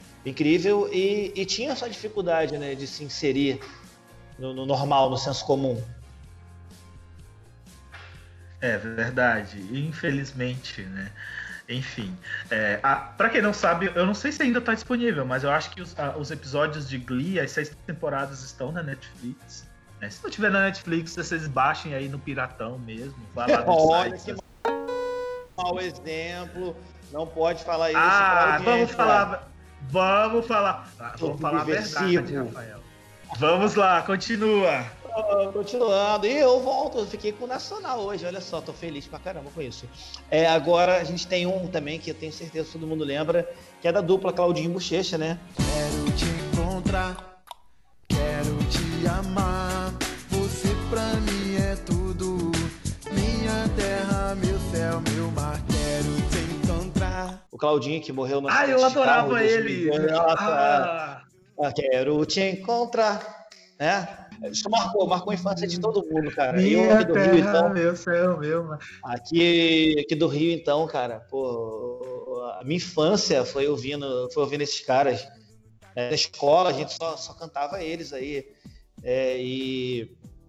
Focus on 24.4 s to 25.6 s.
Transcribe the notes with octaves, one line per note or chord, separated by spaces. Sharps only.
C#4 A#4
B4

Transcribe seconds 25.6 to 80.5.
mau exemplo. Não pode falar isso. Ah, vamos falar. Vamos falar. Ah, vamos falar a verdade, Rafael. Vamos lá, continua. Continuando, e eu volto, eu fiquei com o Nacional hoje, olha só, tô feliz pra caramba com isso. É, agora a gente tem um também que eu tenho certeza que todo mundo lembra, que é da dupla Claudinho e Bochecha, né? Quero te encontrar, quero te amar, você pra mim é tudo, minha terra, meu céu, meu mar, quero te encontrar. O Claudinho que morreu no Ah, eu adorava ele! Ah, ah, quero te encontrar, né? Isso marcou, marcou a infância de todo mundo, cara. Minha eu aqui do terra, Rio, então. Meu céu, meu, mano. Aqui, aqui do Rio, então, cara, pô, a minha infância foi ouvindo, foi ouvindo esses caras. É, na escola a gente só, só cantava eles aí. É, e,